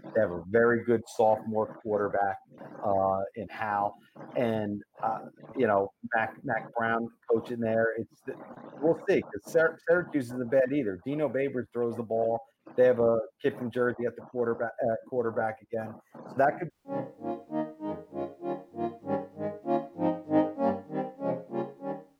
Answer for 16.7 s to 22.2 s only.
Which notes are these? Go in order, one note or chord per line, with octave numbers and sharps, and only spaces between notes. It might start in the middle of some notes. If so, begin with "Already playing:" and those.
C3 D#3 G3 C#4
G#2 D#3 A#3 C#4 F4
D#3 A#3 D#4
F2 D#3 G#3 D#4
G2 D#3 G#3 C#4 F4
D#3 G3 C#4 F4
G2 D#3 A#3 F4
G#2 D#3 G3 C#4
G2 D#3 G#3
D#3 A#3 C#4 F4
G#2 F3 C4 D#4
G#2 D#3 G#3 C4 D#4
G2 G3 A#3 C#4
D#3 G3 C4
C3 F3 G#3 C#4
C#3 G3 A#3 C#4 F4
D#3 G3 C#4